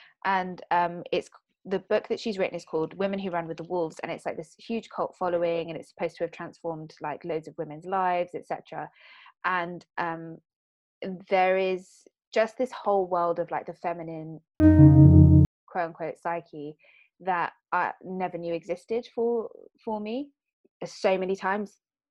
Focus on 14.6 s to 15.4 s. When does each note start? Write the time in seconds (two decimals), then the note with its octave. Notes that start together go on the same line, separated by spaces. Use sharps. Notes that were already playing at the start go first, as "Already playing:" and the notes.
Already playing: F2 D#4
14.78 C#3
15.06 F2